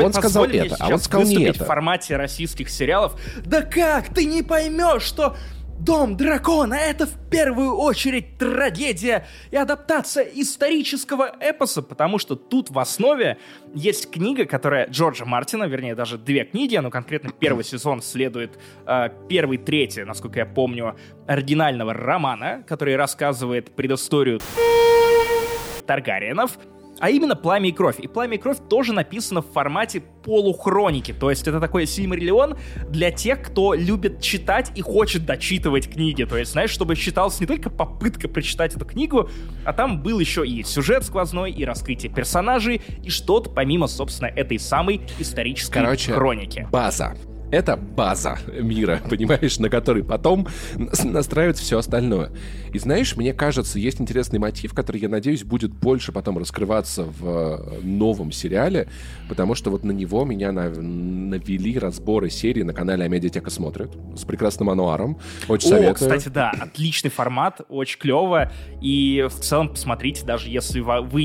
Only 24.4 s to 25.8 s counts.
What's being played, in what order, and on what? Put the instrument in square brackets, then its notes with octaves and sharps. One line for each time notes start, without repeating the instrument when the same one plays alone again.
[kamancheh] A#4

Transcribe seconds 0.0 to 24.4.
он сказал это, а он сказал не это. в формате российских сериалов, да как, ты не поймешь, что Дом дракона— это в первую очередь трагедия и адаптация исторического эпоса, потому что тут в основе есть книга, которая Джорджа Мартина, вернее, даже две книги, но конкретно первый сезон следует э, первый, третий, насколько я помню, оригинального романа, который рассказывает предысторию